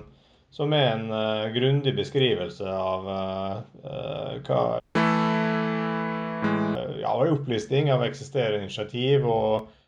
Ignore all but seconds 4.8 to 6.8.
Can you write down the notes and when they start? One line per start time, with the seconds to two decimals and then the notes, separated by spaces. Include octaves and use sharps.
4.95 E3 A3 E4 A4
6.42 A2 E3 G#3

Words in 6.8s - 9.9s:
ja, opplisting av eksisterende initiativ. Og